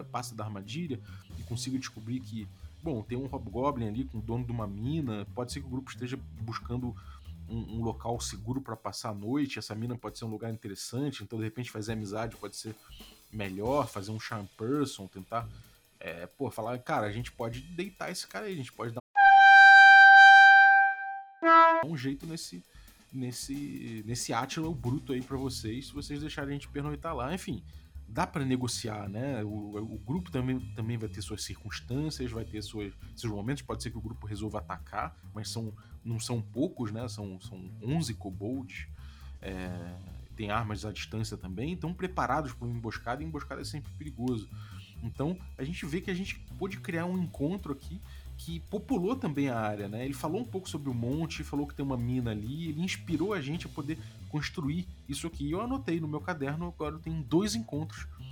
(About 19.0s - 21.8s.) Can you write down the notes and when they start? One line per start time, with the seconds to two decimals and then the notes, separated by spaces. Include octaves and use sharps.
19.16 G5
21.44 E4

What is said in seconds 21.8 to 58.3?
um jeito nesse nesse nesse Atila bruto aí para vocês, se vocês deixarem a gente pernoitar lá. Enfim, dá para negociar, né? O, o, grupo também, também vai ter suas circunstâncias, vai ter suas, seus momentos. Pode ser que o grupo resolva atacar, mas são, não são poucos, né? São, são 11 kobolds. É, tem armas à distância também, estão preparados para uma emboscada e emboscada é sempre perigoso. Então a gente vê que a gente pôde criar um encontro aqui que populou também a área, né? Ele falou um pouco sobre o monte, falou que tem uma mina ali, ele inspirou a gente a poder construir isso aqui. Eu anotei no meu caderno, agora tem dois encontros